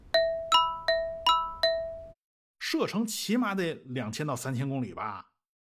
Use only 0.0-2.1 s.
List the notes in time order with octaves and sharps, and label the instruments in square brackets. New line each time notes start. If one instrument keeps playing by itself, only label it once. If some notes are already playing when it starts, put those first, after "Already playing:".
[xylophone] E5
B5 E6
E5
B5 E6
E5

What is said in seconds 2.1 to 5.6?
射程起码得两千到三千公里吧？